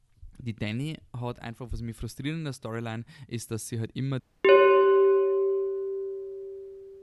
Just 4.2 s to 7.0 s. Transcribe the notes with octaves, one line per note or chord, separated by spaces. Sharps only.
G4 C#5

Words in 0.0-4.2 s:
die Danny hat einfach, was mich frustriert in der Storyline, ist, dass sie halt immer